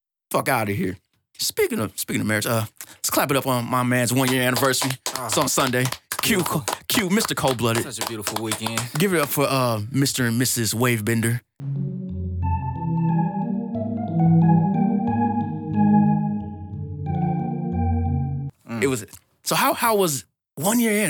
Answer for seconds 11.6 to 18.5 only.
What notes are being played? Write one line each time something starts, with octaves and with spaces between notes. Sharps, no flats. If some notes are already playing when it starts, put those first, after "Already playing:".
Already playing: C#3
F#3
F2
C3 A5
E3
A5
G3 G#5
A#3
G#2 E5
F5
E3
F#5
G3 G#5
A#3 G5
G#2 G#5
D#3
G#3 G#5
G#2
F#2
D3
F3 G5
F#5
G5
A#3
F2 G5
C#3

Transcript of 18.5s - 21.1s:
Mm. It was so. How how was one year in?